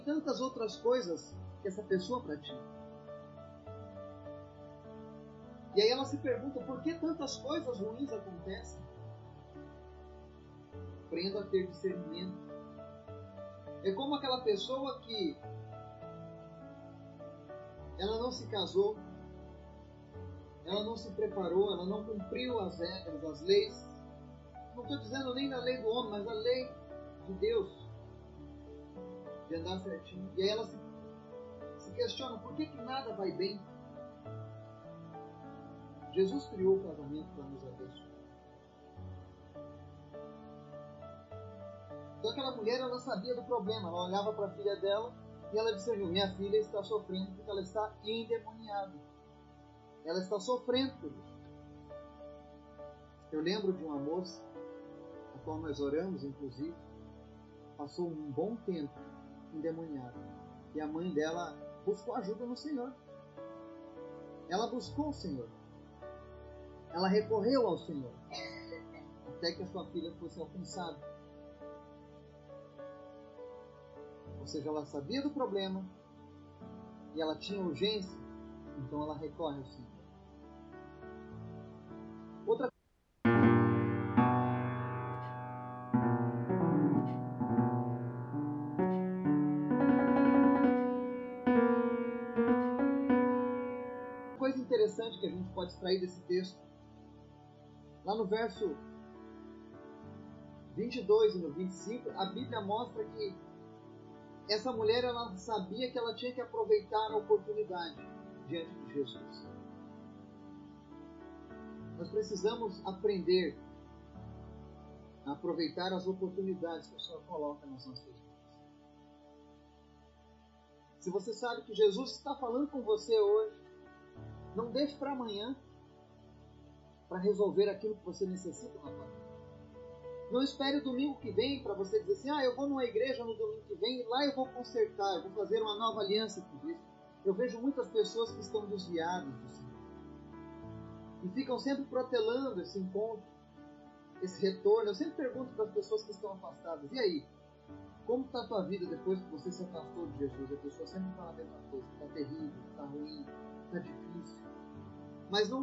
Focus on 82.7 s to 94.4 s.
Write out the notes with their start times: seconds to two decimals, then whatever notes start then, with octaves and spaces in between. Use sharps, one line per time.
83.25 A#2
83.34 G2
83.43 A#2
84.17 B2
85.94 B2
86.02 A#2
86.49 F#3
86.60 E3
86.71 D3
86.83 C#3
86.95 B2
87.40 B2
87.49 A#2
87.57 B2
88.33 D3
88.79 F#3
89.25 D3
89.70 B3
89.80 C#4
89.89 B3
89.99 C#4
90.07 B3
90.16 C#4
90.25 B3
90.34 C#4
90.43 B3
90.55 C#4
90.63 B3
91.47 B3
91.55 A#3
92.36 A#3
92.48 B3
92.79 C#4
93.09 B3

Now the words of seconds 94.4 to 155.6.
coisa interessante que a gente pode extrair desse texto, lá no verso 22 e no 25, a Bíblia mostra que essa mulher ela sabia que ela tinha que aproveitar a oportunidade diante de Jesus. Nós precisamos aprender a aproveitar as oportunidades que o Senhor coloca nas nossas vidas. Se você sabe que Jesus está falando com você hoje, não deixe para amanhã para resolver aquilo que você necessita vida. Não espere o domingo que vem para você dizer assim: ah, eu vou numa igreja no domingo que vem e lá eu vou consertar, eu vou fazer uma nova aliança com Cristo. Eu vejo muitas pessoas que estão desviadas do Senhor e ficam sempre protelando esse encontro, esse retorno. Eu sempre pergunto para as pessoas que estão afastadas: e aí? Como está a tua vida depois que você se afastou de Jesus? A pessoa sempre fala a mesma coisa: está terrível, está ruim, está difícil. Mas não